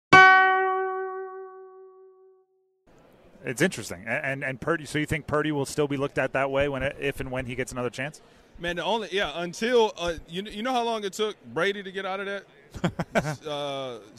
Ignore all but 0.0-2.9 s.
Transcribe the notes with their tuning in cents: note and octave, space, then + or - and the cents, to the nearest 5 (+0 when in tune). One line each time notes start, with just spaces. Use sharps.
F#4 +35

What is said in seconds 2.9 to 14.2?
It's interesting, and and, and Purdy. So you think Purdy will still be looked at that way when if and when he gets another chance? Man, the only yeah until uh, you you know how long it took Brady to get out of that, uh,